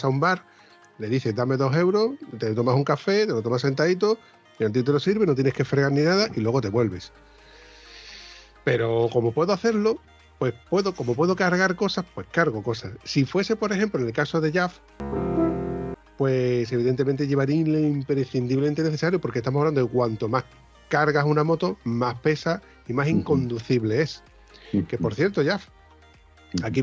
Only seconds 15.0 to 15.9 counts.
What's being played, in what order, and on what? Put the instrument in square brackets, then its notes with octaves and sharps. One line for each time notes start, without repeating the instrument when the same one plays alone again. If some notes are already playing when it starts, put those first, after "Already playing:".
Already playing: [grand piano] C#2
C3 F3
[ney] E4